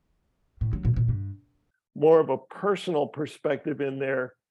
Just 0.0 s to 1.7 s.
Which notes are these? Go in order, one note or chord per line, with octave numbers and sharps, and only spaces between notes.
A2
F#3
A#2
A#2
G2